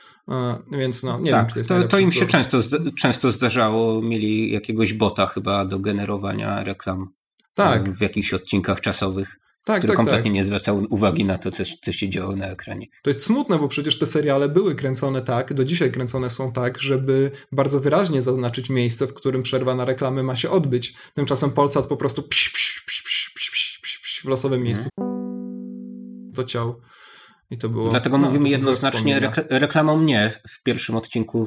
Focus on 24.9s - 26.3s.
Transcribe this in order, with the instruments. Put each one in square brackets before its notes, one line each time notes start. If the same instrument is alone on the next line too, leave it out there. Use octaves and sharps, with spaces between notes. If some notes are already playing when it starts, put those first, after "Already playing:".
[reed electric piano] G3 B3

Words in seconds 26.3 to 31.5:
to ciał. I to było, Dlatego no, mówimy jednoznacznie reklamą nie w pierwszym odcinku,